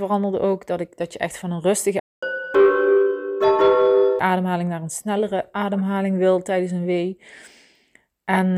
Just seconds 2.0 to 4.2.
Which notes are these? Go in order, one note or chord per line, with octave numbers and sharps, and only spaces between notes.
C5
D4 F#4 G4 A#4 B4 C#5
G4 A#4 D#5 F5 A5
E4 G4 B4 D#5